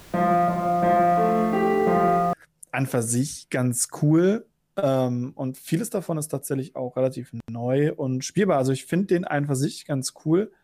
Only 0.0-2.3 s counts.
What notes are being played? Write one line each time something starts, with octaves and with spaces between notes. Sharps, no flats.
F3
F3
F3
A3
G4
F3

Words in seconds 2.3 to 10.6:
An für sich ganz cool. Ähm, und vieles davon ist tatsächlich auch relativ neu und spielbar. Also ich finde den einfach sich ganz cool.